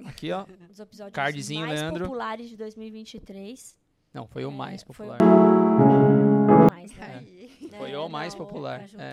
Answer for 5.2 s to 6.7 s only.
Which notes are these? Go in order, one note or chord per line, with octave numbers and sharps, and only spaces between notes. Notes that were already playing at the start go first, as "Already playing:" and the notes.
Already playing: F#3 A3 E4 G#4
C#3 G#3 C#4
E3 A3 C#4 E4 G#4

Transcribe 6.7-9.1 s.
mais, né? É. Aí. Foi É, o mais não, popular, O Caju é.